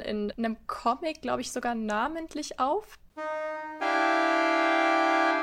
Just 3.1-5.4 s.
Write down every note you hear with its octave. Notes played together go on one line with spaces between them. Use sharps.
D#4
D4 E4 G4 F5 G5 G#5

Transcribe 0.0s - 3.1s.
in einem Comic, glaube ich, sogar namentlich auf.